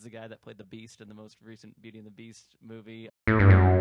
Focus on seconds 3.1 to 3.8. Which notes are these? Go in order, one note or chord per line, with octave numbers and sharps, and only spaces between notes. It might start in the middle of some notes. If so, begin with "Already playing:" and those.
A2
G2
F#2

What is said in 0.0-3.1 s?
the guy that played the Beast in the most recent Beauty and the Beast movie,